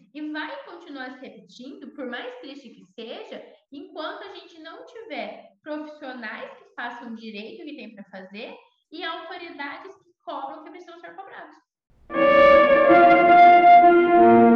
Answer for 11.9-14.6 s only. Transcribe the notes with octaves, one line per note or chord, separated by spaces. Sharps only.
C#5 D5
F4 F5
F5
F4
A#3